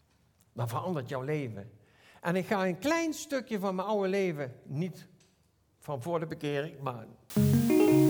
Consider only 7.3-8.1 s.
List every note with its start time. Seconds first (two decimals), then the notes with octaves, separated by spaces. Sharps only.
7.37 F#2 C#3 G#3
7.53 A#3
7.70 D#4 F#4
7.80 G#4
7.88 C#3 D#4 F#4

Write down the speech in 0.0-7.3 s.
Dan verandert jouw leven. En ik ga een klein stukje van mijn oude leven, niet van voor de bekering, maar